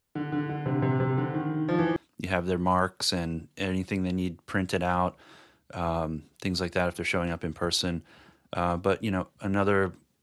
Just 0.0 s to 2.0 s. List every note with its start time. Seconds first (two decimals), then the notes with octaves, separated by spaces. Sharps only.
0.15 D3
0.32 D3
0.49 D3
0.66 C3
0.82 C3
1.00 C3
1.17 D3
1.34 D#3
1.68 F3
1.78 E3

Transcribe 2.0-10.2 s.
you have their marks and anything they need printed out, um, things like that if they're showing up in person. Uh, but, you know, another